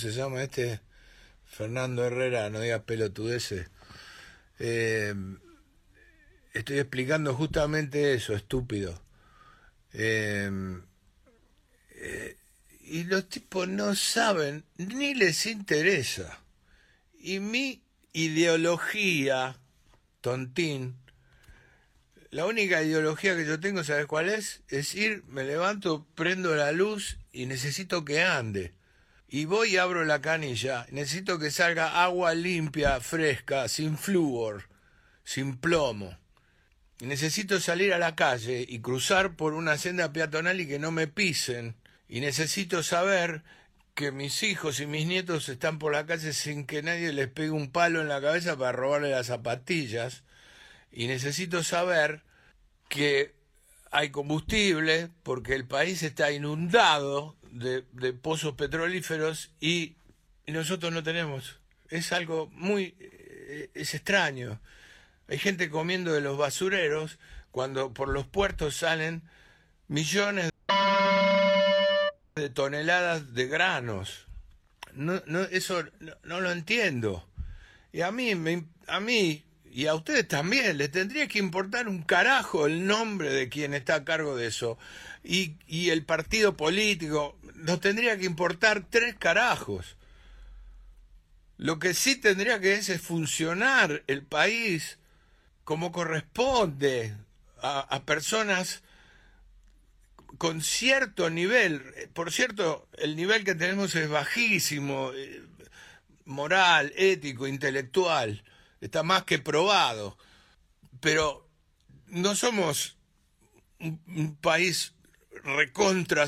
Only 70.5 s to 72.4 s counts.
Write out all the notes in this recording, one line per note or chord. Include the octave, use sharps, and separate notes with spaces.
D5 B5